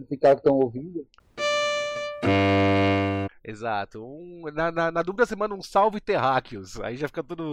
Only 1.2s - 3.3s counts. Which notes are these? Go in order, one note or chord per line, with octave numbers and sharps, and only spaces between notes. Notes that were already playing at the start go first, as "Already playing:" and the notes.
D5
G2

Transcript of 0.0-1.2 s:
Não que estão ouvindo.